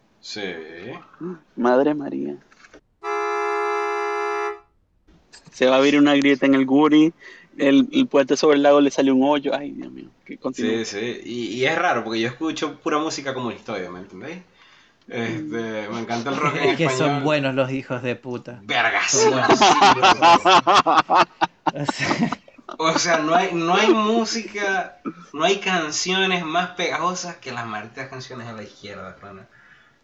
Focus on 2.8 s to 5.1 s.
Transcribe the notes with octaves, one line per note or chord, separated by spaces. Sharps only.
F4 G#4 B5 D6 E6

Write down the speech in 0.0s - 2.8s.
Sí. Madre María.